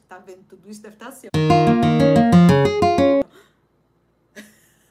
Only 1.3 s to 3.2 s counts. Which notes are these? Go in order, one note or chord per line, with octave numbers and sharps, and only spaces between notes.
D#3
F4
A#3
D#3
C#4
A#3
F3
C#3
G#4
F4
C#4